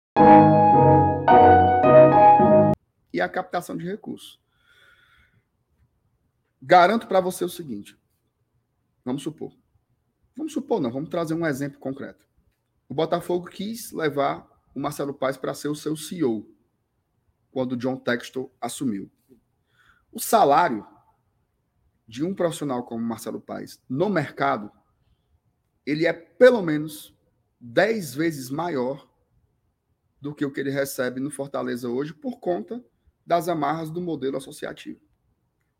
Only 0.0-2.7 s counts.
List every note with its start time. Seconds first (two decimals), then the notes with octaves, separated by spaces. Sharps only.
0.16 G#2 D#3 B3 D#4 G#5
0.72 F#2 C#3 B3 D#4
1.28 F#2 F#3 B3 D#4 F#5
1.83 C#3 F#3 B3 D#4 D#5
2.12 G#5
2.39 G#2 D#3 F#3 D#4 D#5